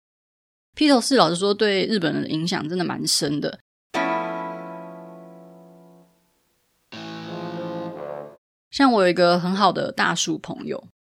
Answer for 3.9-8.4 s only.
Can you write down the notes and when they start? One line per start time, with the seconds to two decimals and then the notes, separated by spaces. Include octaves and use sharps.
3.94 F3 A3 B3 C#4 E4
6.93 A2 E3
7.26 F3 G#3
7.57 C5
7.94 D2